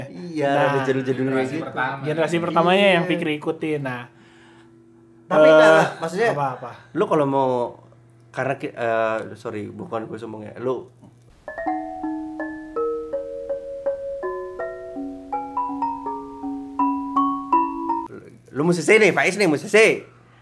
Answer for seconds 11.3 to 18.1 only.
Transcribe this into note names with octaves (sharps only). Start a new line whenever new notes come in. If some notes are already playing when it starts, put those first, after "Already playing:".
D#5
E5
D#4 F#5
D#4
D#4 D#5
A#4
C#5
C#5
C#5
F#4 D#5
B4 E5
C#4
B4 G#5
B5
C#4
A#5
G#4 A#5
C#4
C#4 B5
C#4 C#6
E4 B5
E4 A#5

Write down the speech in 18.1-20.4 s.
lu musisi nih Faiz nih musisi